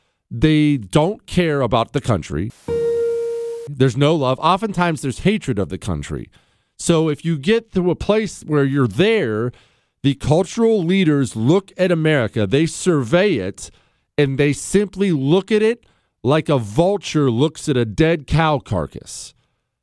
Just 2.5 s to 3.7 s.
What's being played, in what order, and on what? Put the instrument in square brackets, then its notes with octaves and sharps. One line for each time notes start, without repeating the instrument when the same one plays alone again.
[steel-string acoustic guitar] A#4